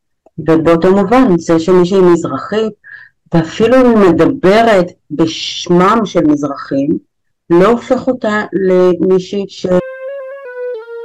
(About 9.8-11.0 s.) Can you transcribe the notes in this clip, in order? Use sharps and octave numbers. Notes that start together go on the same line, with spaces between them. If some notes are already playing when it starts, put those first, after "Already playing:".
Already playing: C5
C#5
C5
C#5
B4
A4
A#4